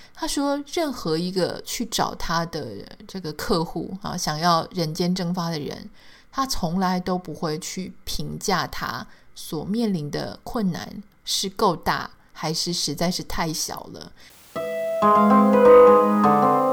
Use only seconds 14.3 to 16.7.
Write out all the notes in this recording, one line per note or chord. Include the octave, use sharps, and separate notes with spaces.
E5
G#3
F5
C4
B4
D#4
G#3
D3
C4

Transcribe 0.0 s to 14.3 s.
她说：“任何一个去找他的这个客户啊，想要人间蒸发的人，他从来都不会去评价他所面临的困难是够大，还是实在是太小了。